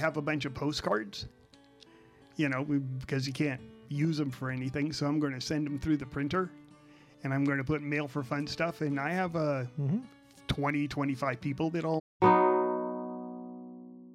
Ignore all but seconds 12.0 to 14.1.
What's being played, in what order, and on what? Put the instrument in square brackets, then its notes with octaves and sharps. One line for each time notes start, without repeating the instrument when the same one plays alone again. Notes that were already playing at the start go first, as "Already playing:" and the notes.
[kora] F#3 B3 D#4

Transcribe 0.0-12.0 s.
have a bunch of postcards, you know, we- because you can't use them for anything. So I'm going to send them through the printer and I'm going to put mail for fun stuff. And I have uh, 20, 25 people that I'll